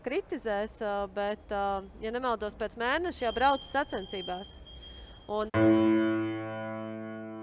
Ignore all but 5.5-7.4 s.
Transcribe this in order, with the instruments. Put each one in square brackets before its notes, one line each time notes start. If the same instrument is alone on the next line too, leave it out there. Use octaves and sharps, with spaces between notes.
[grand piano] A2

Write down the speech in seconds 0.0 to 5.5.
kritizēs, bet, ja nemaldos, pēc mēneša jau braucu sacensībās. Un,